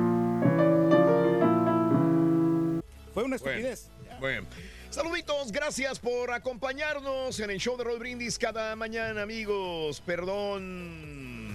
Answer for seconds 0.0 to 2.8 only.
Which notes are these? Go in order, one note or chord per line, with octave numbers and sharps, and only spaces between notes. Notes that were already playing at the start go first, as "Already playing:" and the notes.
Already playing: A#2 F3
C#3 E3 C#5
D5
C#3 F3 D5
A#4
F4
A#2 F3 E4
E4
C#3 E3